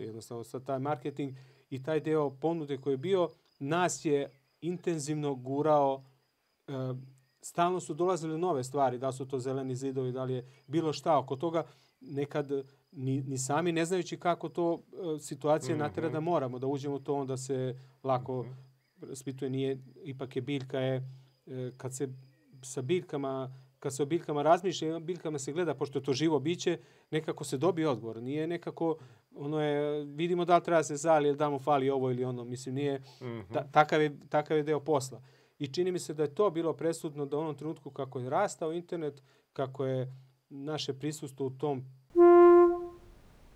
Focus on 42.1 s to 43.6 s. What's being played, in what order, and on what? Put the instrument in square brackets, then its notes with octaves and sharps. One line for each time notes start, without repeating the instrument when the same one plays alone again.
[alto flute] F4